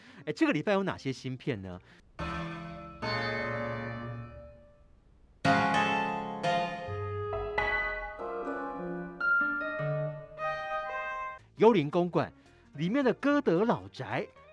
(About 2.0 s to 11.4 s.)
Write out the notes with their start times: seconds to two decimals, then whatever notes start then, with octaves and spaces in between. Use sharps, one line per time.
2.19 C#2 E3 D5 E6 D#7
3.02 A#2 C#3 G#3 A4
3.38 D5
5.45 C#3 F3 G#3 C#4 F#4 F5
5.74 G#3 A4
6.43 F3 F4 D#5
6.87 G2 G#4
7.33 G#1 E5
7.58 F1 D#5 G#5 C#6 F#6 B6
8.19 F3 G3 A#4 E5
8.45 C#4 G4 B4 D5
8.77 F3
9.20 F6
9.40 D4
9.61 D#5
9.79 D3
10.38 D#5 G5
10.87 C5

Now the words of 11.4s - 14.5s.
《幽灵公馆》里面的歌德老宅，